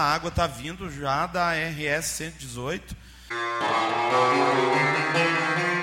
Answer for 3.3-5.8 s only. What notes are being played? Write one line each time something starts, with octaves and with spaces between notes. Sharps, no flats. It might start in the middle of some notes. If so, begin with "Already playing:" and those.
Already playing: A#2
G#2
A2
A#2
B2
C#3
B2
C3
D3
D#3
E3
D#3
F3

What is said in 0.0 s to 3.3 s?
água está vindo já da RS 118